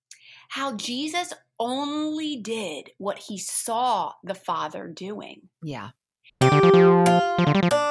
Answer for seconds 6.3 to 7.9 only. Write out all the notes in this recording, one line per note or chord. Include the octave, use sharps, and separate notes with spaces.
C3 G4
D3
F3
F3
F4
F3
D3
G3
F3
D4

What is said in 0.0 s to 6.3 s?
how Jesus only did what he saw the Father doing. Yeah.